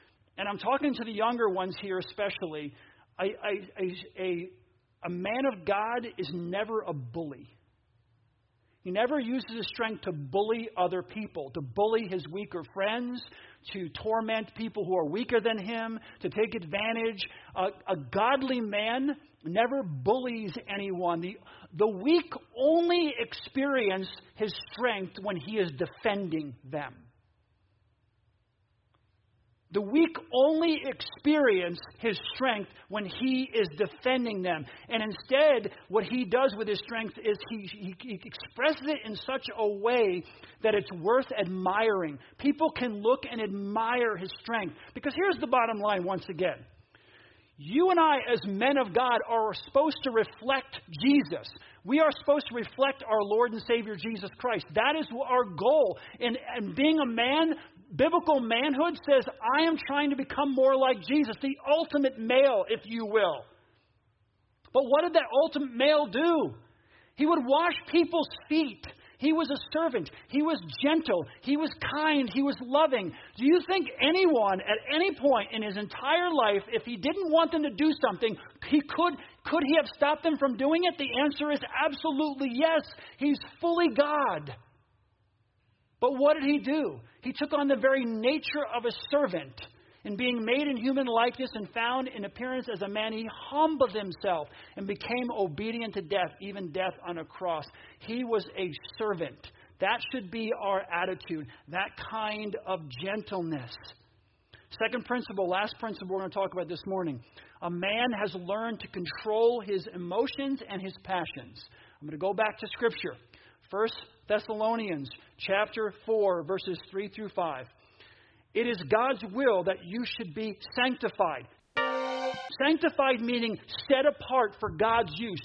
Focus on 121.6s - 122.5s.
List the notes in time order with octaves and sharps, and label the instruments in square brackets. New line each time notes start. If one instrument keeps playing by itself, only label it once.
[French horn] C4 [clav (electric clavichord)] A#4 D5 A#5 [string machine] C5 F#5 G5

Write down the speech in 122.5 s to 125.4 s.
Sanctified meaning set apart for God's use.